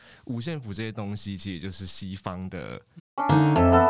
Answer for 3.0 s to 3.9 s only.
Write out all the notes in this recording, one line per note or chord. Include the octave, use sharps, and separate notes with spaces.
C#4 D4
D3 A#3 D#4
F2 A4 E5
B3 A4 B4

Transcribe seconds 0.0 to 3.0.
五线谱这些东西，其实也就是西方的